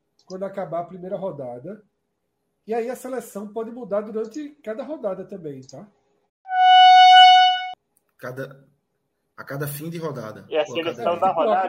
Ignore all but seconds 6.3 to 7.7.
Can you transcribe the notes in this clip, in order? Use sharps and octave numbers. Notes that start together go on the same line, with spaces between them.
F#5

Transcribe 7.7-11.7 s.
Cada, a cada fim de rodada. E a seleção cada, da Tipo, a rodada?